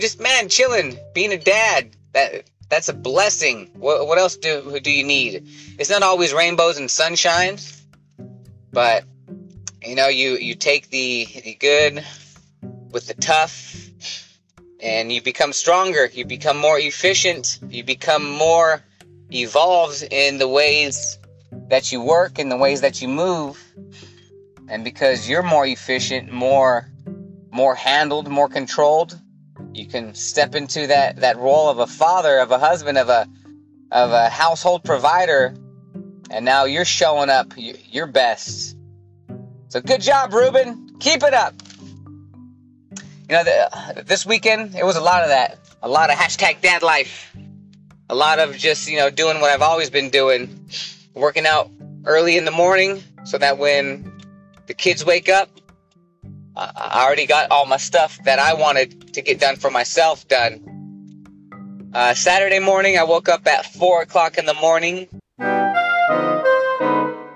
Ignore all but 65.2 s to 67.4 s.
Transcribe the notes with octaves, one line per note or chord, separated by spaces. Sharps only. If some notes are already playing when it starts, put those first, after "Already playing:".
B2 G3 B3 D#4 G5
F5
D3 F3 B3 D#4 D#5
C5
D3 G#3 B3 D#4 B4